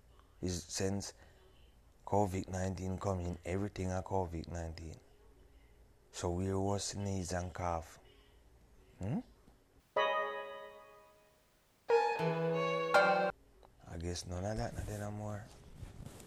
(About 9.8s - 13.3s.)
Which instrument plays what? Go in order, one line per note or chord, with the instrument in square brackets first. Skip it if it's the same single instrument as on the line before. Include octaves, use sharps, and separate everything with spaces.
[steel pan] G#4 C#5 D#5 B5
[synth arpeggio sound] A#4 [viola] G#5 A5
[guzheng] E3 [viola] G#4 B4
[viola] C#5
[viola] F#3 [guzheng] C5 [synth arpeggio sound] D5 G5 [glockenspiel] F6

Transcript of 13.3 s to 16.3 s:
I guess none of that not no more.